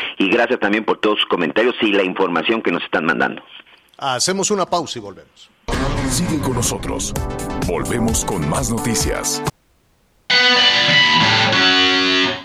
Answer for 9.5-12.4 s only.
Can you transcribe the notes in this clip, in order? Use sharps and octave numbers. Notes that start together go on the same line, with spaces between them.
B4 F#5
B3 D5
D#2 B5
A2 G3
C#4 F#4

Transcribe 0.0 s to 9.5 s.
y gracias también por todos sus comentarios y la información que nos están mandando. Hacemos una pausa y volvemos. Sigue con nosotros. Volvemos con más noticias.